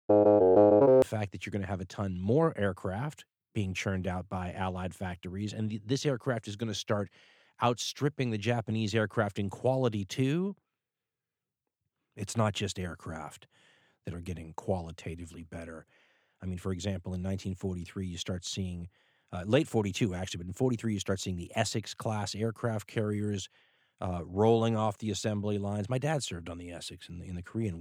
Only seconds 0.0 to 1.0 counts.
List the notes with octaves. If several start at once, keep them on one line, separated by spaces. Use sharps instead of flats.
G#2
G#2
F#2
G#2
G#2
C#3
C3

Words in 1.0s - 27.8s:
fact that you're going to have a ton more aircraft being churned out by Allied factories, and this aircraft is going to start outstripping the Japanese aircraft in quality too. It's not just aircraft that are getting qualitatively better. I mean, for example, in 1943, you start seeing uh, late 42 actually, but in 43 you start seeing the Essex class aircraft carriers uh, rolling off the assembly lines. My dad served on the Essex in the, in the Korean